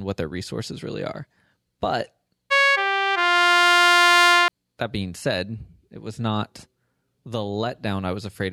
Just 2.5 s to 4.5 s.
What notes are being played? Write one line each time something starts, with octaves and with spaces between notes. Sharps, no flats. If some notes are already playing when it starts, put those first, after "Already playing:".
Already playing: C#5
G4
F4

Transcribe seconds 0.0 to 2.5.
what their resources really are. But